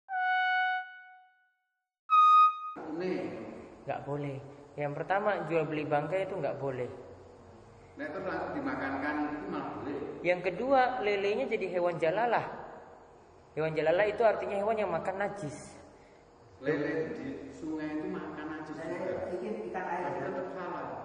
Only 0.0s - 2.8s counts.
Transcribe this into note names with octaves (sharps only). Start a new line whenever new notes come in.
F#5
D#6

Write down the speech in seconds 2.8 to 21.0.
tukune. Nggak boleh. Yang pertama jual beli bangkai itu nggak boleh. Nek itu langsung dimakankan itu malah boleh. Yang kedua lelenya jadi hewan jalalah. Hewan jalalah itu artinya hewan yang makan najis. Lele di sungai itu makan aja Saya bikin ikan air. Tapi tetap salah.